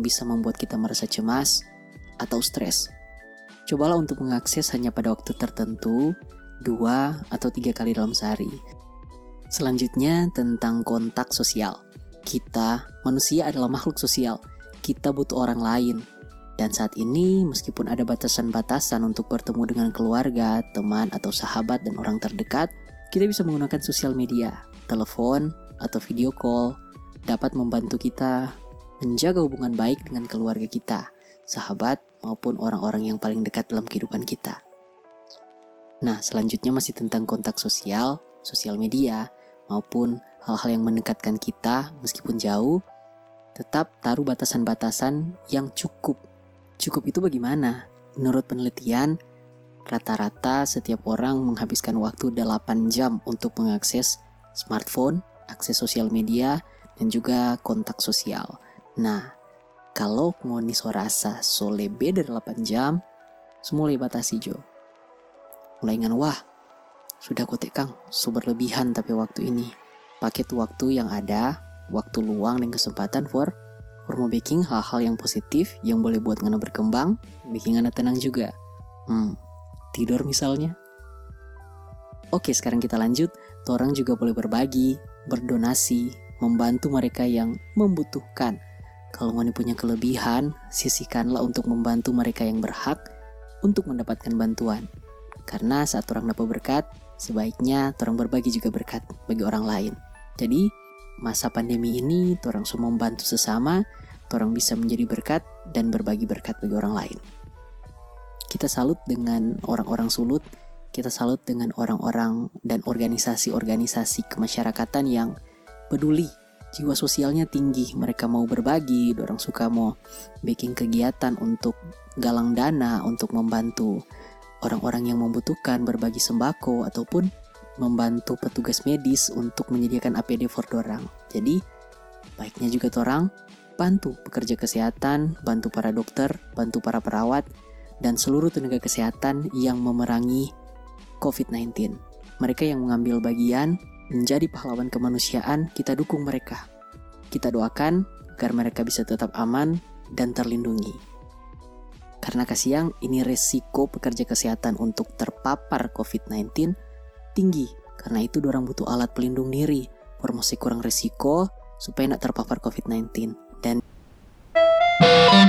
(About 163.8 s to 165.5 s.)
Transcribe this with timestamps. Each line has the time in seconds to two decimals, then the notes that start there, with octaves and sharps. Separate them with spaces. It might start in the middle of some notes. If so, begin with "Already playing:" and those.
164.55 E5
164.80 F5
165.01 F3 B4 F5
165.28 G3 B5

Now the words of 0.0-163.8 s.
bisa membuat kita merasa cemas atau stres. Cobalah untuk mengakses hanya pada waktu tertentu, dua atau tiga kali dalam sehari. Selanjutnya tentang kontak sosial. Kita, manusia adalah makhluk sosial. Kita butuh orang lain. Dan saat ini, meskipun ada batasan-batasan untuk bertemu dengan keluarga, teman, atau sahabat dan orang terdekat, kita bisa menggunakan sosial media, telepon, atau video call, dapat membantu kita menjaga hubungan baik dengan keluarga kita, sahabat, maupun orang-orang yang paling dekat dalam kehidupan kita. Nah, selanjutnya masih tentang kontak sosial, sosial media maupun hal-hal yang mendekatkan kita meskipun jauh, tetap taruh batasan-batasan yang cukup Cukup itu bagaimana? Menurut penelitian, rata-rata setiap orang menghabiskan waktu 8 jam untuk mengakses smartphone, akses sosial media, dan juga kontak sosial. Nah, kalau ngoni sorasa so lebih dari 8 jam, semua batasi jo. Mulai ngan wah, sudah kotek kang, so berlebihan tapi waktu ini. Paket waktu yang ada, waktu luang dan kesempatan for For baking hal-hal yang positif yang boleh buat Ngana berkembang, bikin Ngana tenang juga. Hmm, tidur misalnya. Oke, sekarang kita lanjut. Orang juga boleh berbagi, berdonasi, membantu mereka yang membutuhkan. Kalau Ngani punya kelebihan, sisihkanlah untuk membantu mereka yang berhak untuk mendapatkan bantuan. Karena saat orang dapat berkat, sebaiknya orang berbagi juga berkat bagi orang lain. Jadi, masa pandemi ini orang semua membantu sesama, orang bisa menjadi berkat dan berbagi berkat bagi orang lain. Kita salut dengan orang-orang sulut, kita salut dengan orang-orang dan organisasi-organisasi kemasyarakatan yang peduli, jiwa sosialnya tinggi, mereka mau berbagi, orang suka mau bikin kegiatan untuk galang dana, untuk membantu orang-orang yang membutuhkan berbagi sembako ataupun membantu petugas medis untuk menyediakan APD for dorang. Jadi, baiknya juga orang bantu pekerja kesehatan, bantu para dokter, bantu para perawat, dan seluruh tenaga kesehatan yang memerangi COVID-19. Mereka yang mengambil bagian menjadi pahlawan kemanusiaan, kita dukung mereka. Kita doakan agar mereka bisa tetap aman dan terlindungi. Karena kasihan ini resiko pekerja kesehatan untuk terpapar COVID-19 tinggi. Karena itu orang butuh alat pelindung diri, promosi kurang resiko supaya tidak terpapar COVID-19. Dan